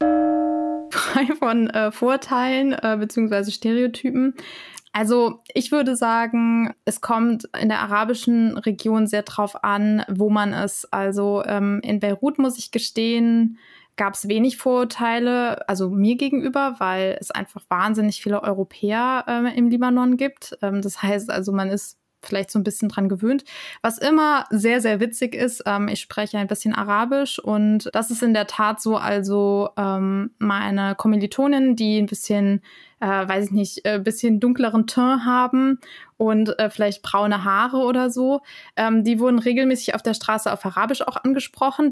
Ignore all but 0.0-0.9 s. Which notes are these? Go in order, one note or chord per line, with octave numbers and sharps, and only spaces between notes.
D#4 D5 F5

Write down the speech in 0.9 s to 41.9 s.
frei von äh, Vorteilen äh, beziehungsweise Stereotypen. Also ich würde sagen, es kommt in der arabischen Region sehr drauf an, wo man ist. Also ähm, in Beirut muss ich gestehen, gab es wenig Vorurteile, also mir gegenüber, weil es einfach wahnsinnig viele Europäer äh, im Libanon gibt. Ähm, das heißt also, man ist vielleicht so ein bisschen dran gewöhnt. Was immer sehr, sehr witzig ist, ähm, ich spreche ein bisschen Arabisch und das ist in der Tat so, also ähm, meine Kommilitonin, die ein bisschen äh, weiß ich nicht, äh, bisschen dunkleren Teint haben und äh, vielleicht braune Haare oder so. Ähm, die wurden regelmäßig auf der Straße auf Arabisch auch angesprochen.